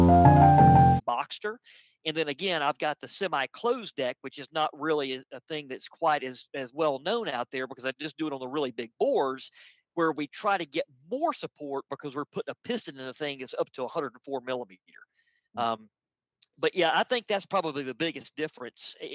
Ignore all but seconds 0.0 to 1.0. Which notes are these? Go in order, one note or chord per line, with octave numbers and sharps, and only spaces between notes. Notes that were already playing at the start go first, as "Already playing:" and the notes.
Already playing: F2
F5
D3 G#5
F5
G5
F1 G5
G5